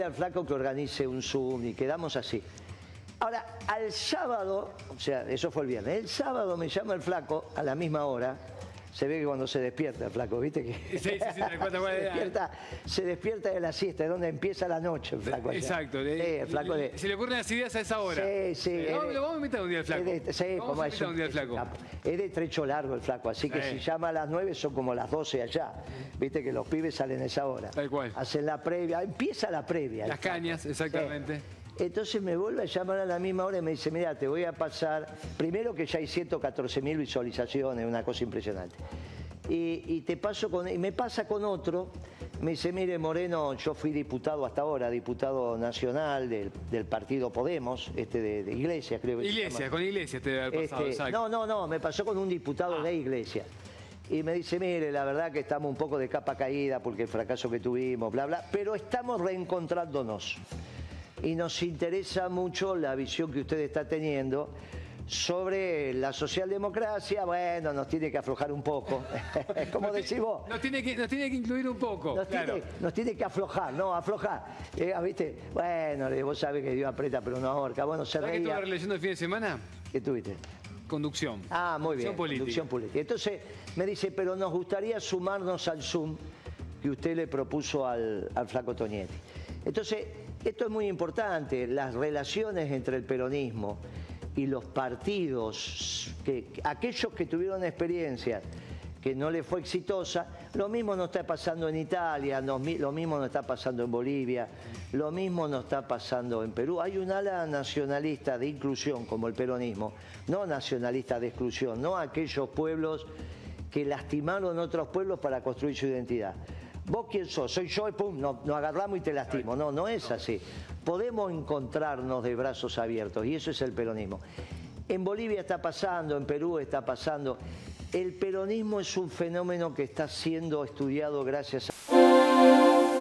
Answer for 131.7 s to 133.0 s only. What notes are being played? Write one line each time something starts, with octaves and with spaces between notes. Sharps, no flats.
C4 D4 F4